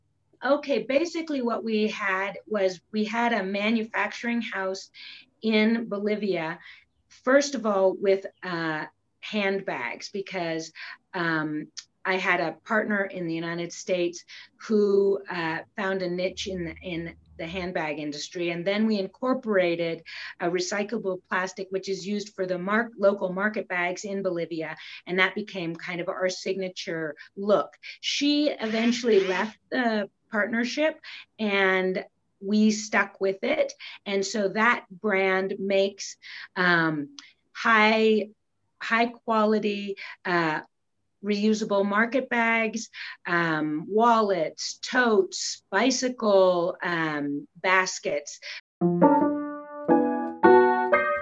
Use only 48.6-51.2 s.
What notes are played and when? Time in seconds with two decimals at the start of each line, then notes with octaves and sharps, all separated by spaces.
48.81 F3
49.01 C#4 D4 A#4 A5 A#5
49.21 D4
49.88 B3 D4 E4 G#5
50.43 B3 F#4 A5
50.92 D5 D6 D#6 G6 A#6 C7